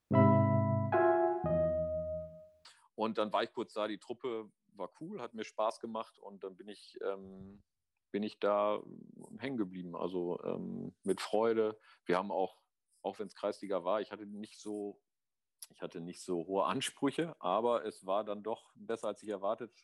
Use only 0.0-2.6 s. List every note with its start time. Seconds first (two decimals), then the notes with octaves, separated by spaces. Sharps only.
0.11 G#2 C3 E5 B5
0.92 F4 F#4 E5 F#5 G#5
1.44 E2 D#5